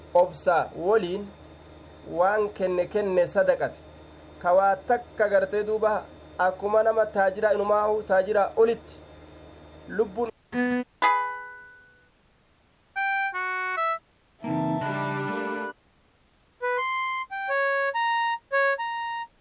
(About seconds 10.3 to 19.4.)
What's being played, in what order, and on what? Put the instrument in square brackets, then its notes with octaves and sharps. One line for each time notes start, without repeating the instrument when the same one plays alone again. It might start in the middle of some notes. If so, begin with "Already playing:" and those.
[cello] B3
[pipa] G#4 B4
[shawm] G5
F#4
E5
[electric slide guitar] C#3 A#3 [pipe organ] E3 C4 D#4 [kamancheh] E5 A5
[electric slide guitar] C#3 D#4 D#5 [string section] G3 D4 [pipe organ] B5 F#6
[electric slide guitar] A3 [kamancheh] A#3
[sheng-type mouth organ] B4
C6
G5
C#5
A#5
C#5
A#5